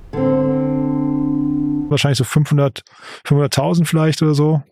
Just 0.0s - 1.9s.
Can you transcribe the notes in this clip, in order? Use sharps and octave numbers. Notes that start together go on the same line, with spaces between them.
D3 C4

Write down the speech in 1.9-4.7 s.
Wahrscheinlich so 500, 500.000 vielleicht oder so?